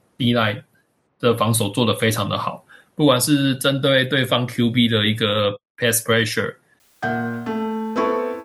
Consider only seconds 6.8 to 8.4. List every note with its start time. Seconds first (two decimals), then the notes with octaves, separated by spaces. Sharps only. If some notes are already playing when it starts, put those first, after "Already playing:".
7.02 A#2 E5 F#5 G6
7.46 A3
7.96 B3 C4 E4 A4 C#6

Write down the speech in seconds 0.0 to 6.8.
D-line 的防守做得非常的好，不管是针对对方 QB 的一个 pass pressure，